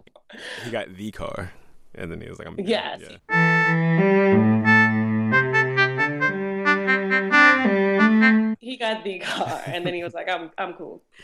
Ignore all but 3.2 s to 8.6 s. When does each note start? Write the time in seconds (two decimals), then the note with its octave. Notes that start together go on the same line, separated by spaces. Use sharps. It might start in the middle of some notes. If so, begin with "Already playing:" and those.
3.31 E3 A4
3.65 E3
3.98 G3
4.32 A2
4.65 A2 A4
5.32 C3 C5
5.54 A4
5.77 G4
5.99 D3 A4
6.21 C5
6.32 G3
6.66 D4
6.87 C4
7.11 C4
7.32 C4 D4
7.66 G3
7.99 A3 D4
8.21 C4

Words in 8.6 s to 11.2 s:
he got the car. And then he was like, I'm I'm cool.